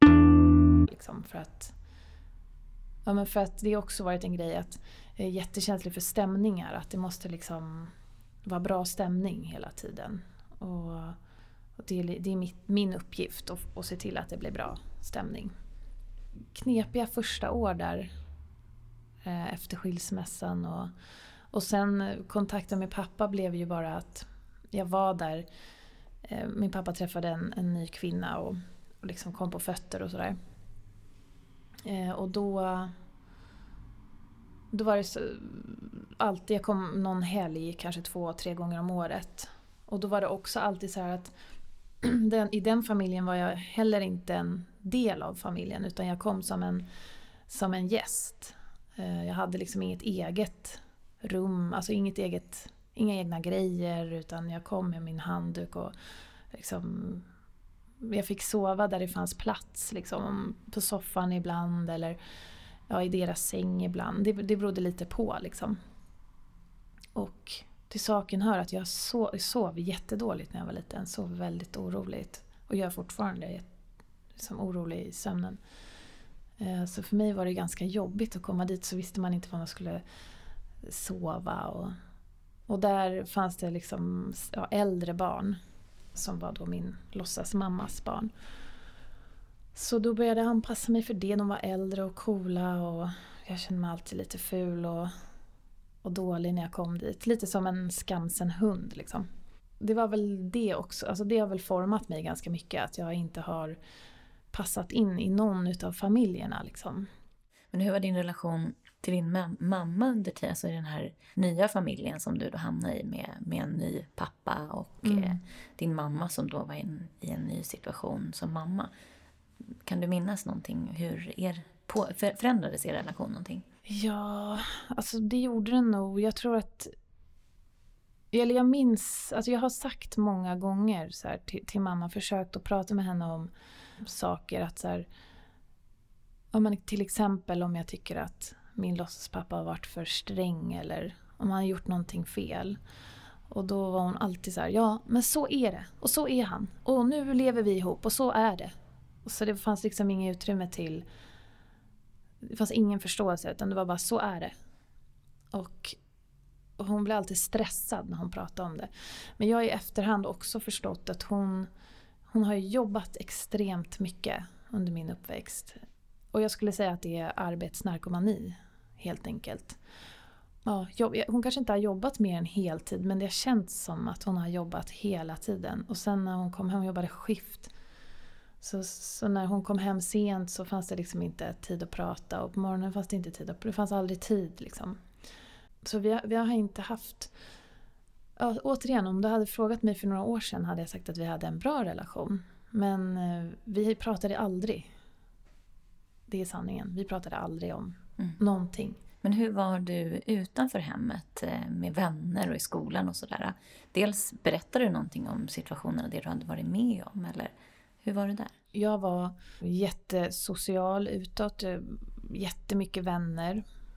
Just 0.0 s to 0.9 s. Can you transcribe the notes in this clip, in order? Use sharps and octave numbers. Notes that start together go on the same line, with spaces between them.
E2 D4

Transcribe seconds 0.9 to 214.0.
Liksom, för att Ja, men för att det har också varit en grej att jag är jättekänslig för stämningar. Att det måste liksom vara bra stämning hela tiden. Och det är, det är mitt, min uppgift att, att se till att det blir bra stämning. Knepiga första år där eh, efter skilsmässan och, och sen eh, kontakten med pappa blev ju bara att jag var där. Eh, min pappa träffade en, en ny kvinna och, och liksom kom på fötter och sådär. Eh, och då då var det så, alltid, jag kom någon helg, kanske två, tre gånger om året. Och då var det också alltid så här att den, i den familjen var jag heller inte en del av familjen utan jag kom som en, som en gäst. Eh, jag hade liksom inget eget rum, alltså inget eget, inga egna grejer utan jag kom med min handduk och liksom jag fick sova där det fanns plats, liksom, på soffan ibland eller ja, i deras säng ibland. Det, det berodde lite på liksom. Och till saken hör att jag sov, sov jättedåligt när jag var liten. Sov väldigt oroligt. Och gör fortfarande. Liksom orolig i sömnen. Eh, så för mig var det ganska jobbigt att komma dit så visste man inte var man skulle sova. Och, och där fanns det liksom ja, äldre barn som var då min låtsasmammas barn. Så då började jag anpassa mig för det. De var äldre och coola och jag kände mig alltid lite ful och, och dålig när jag kom dit. Lite som en skamsen hund liksom. Det var väl det också, alltså det har väl format mig ganska mycket att jag inte har passat in i någon utav familjerna liksom. Men hur var din relation till din mamma under tiden, alltså i den här nya familjen som du då hamnade i med, med en ny pappa och mm. eh, din mamma som då var in, i en ny situation som mamma. Kan du minnas någonting? Hur er, på, förändrades er relation någonting? Ja, alltså det gjorde den nog. Jag tror att... Eller jag minns, alltså jag har sagt många gånger så här, till, till, mamma, försökt att prata med henne om saker. Att så här, om man, till exempel om jag tycker att min låtsaspappa har varit för sträng eller om han har gjort någonting fel. Och då var hon alltid så här, ja men så är det och så är han och nu lever vi ihop och så är det. Så det fanns liksom inget utrymme till... Det fanns ingen förståelse utan det var bara så är det. Och, och hon blev alltid stressad när hon pratade om det. Men jag har i efterhand också förstått att hon, hon har jobbat extremt mycket under min uppväxt. Och jag skulle säga att det är arbetsnarkomani helt enkelt. Ja, hon kanske inte har jobbat mer än heltid men det har känts som att hon har jobbat hela tiden. Och sen när hon kom hem och jobbade skift så, så, när hon kom hem sent så fanns det liksom inte tid att prata och på morgonen fanns det inte tid. Att, det fanns aldrig tid liksom. Så vi har, vi har inte haft... Ja, återigen, om du hade frågat mig för några år sedan hade jag sagt att vi hade en bra relation. Men eh, vi pratade aldrig. Det är sanningen. Vi pratade aldrig om mm. någonting. Men hur var du utanför hemmet eh, med vänner och i skolan och sådär? Dels berättade du någonting om situationerna, det du hade varit med om eller hur var det där? Jag var jättesocial utåt, eh, jättemycket vänner,